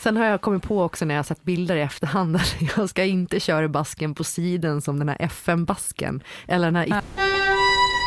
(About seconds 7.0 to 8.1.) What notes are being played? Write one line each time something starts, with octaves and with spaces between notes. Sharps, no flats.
G4
B5